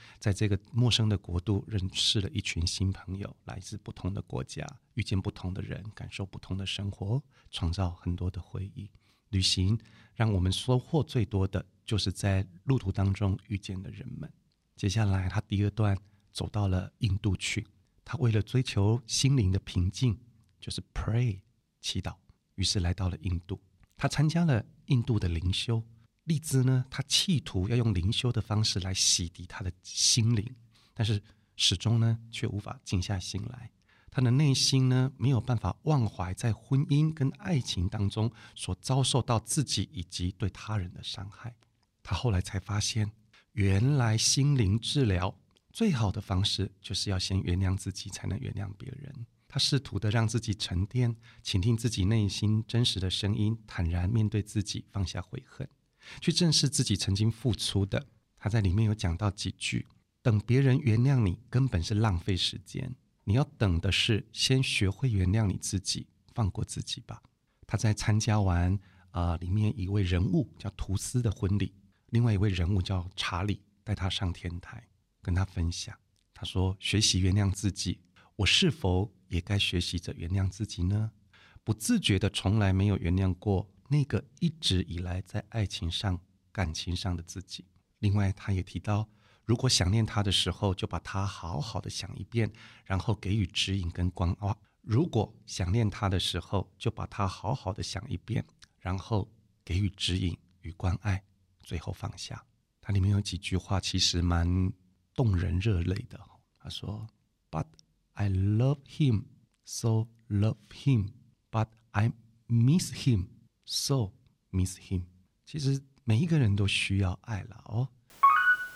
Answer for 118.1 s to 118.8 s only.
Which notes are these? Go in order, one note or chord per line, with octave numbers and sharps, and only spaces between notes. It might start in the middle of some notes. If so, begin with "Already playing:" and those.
C#6
D#6
F#6